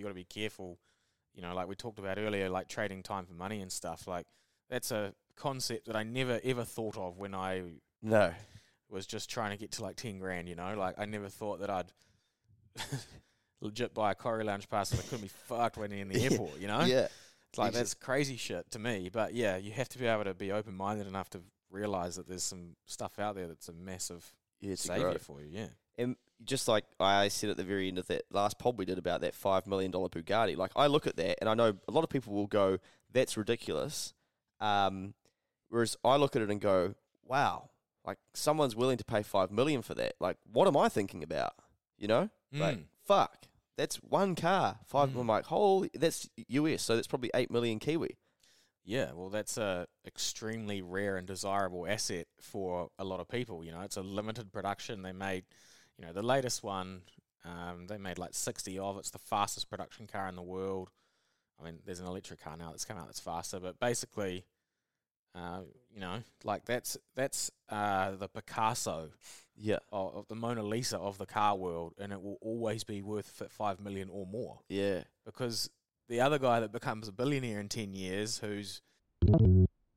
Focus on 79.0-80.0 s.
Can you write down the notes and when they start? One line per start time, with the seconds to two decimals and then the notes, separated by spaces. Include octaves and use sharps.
79.22 F2
79.28 G#2
79.34 E3
79.39 A2
79.45 F#2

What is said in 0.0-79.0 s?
You got to be careful. You know, like we talked about earlier, like trading time for money and stuff. Like that's a concept that I never ever thought of when I No. was just trying to get to like ten grand. You know, like I never thought that I'd legit buy a Koru Lounge pass and I couldn't be fucked when in the airport. You know, Yeah. it's like that's crazy shit to me. But yeah, you have to be able to be open minded enough to realize that there's some stuff out there that's a massive Yeah, savior for you. Yeah. And just like I said at the very end of that last pod we did about that five million dollar Bugatti, like I look at that and I know a lot of people will go, "That's ridiculous," um, whereas I look at it and go, "Wow, like someone's willing to pay five million for that. Like, what am I thinking about? You know, like Mm. fuck, that's one car. 5 I'm like, holy, that's US, so that's probably eight million Kiwi. Yeah, well, that's a extremely rare and desirable asset for a lot of people. You know, it's a limited production. They made, you know, the latest one. Um, they made like sixty of. It's the fastest production car in the world. I mean, there's an electric car now that's come out that's faster, but basically, uh, you know, like that's that's uh, the Picasso Yeah, of, of the Mona Lisa of the car world, and it will always be worth five million or more yeah, because the other guy that becomes a billionaire in 10 years who's